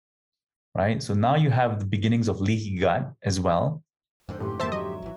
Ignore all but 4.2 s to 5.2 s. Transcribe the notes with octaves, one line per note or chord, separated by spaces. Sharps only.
F2 G#2 D3 C5
F#2 A2 G4 B4 C6
A2 A#3 C5 E5 A5
F#3 D#5 E5
G#1 E3 F#4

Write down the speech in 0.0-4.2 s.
Right? So now you have the beginnings of leaky gut as well,